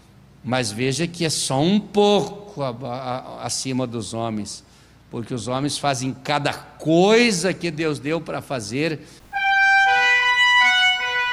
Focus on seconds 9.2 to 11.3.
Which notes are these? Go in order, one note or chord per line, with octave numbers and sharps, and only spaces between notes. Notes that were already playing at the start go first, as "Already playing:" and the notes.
G5
B4
B5
F#5
B4